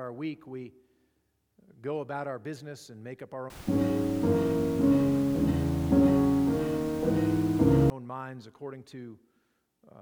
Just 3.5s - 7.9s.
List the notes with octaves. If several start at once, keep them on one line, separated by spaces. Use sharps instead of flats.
G#2 F#3 C#4 G#4
F#2 E3 A#3
C#3 G#3 C#4
E2 C#3 G#3
C#3 F#3 C#4 G#4
D#3 A#3 D#4
G#2 E3 B3
C#2 C#3 E3 A#3